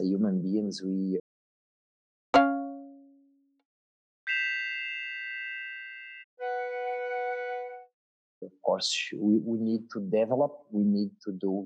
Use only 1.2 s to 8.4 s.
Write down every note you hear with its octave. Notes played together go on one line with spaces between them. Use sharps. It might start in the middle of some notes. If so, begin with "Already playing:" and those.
C#4 C#5 F5
G6 B6 C7 E7 F7
B4 F#5